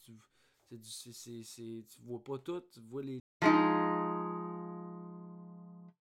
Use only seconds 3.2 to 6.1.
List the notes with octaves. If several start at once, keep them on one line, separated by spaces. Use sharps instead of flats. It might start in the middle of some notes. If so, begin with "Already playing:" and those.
F3 G#3 D#4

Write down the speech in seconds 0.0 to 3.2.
tu, tu vois pas tout, tu vois les...